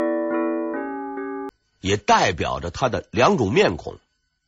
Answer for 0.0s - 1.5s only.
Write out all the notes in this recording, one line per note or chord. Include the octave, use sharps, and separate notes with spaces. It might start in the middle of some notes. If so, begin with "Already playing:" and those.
Already playing: B3 E4 A4 D5
B3 E4 A4
C#4 G4
C#4 G4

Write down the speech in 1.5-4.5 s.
也代表着他的两种面孔。